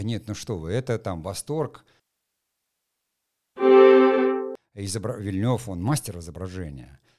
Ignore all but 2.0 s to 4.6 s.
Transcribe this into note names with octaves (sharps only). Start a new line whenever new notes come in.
C4 G4 A4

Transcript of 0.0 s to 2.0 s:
нет, ну что вы, это там восторг,